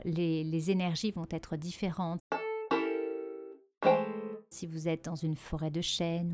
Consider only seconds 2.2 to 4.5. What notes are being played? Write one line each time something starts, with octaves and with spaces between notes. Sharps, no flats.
A4
C#4 E4 G4 A4 A#4
E3 G#3 A3 C5 G5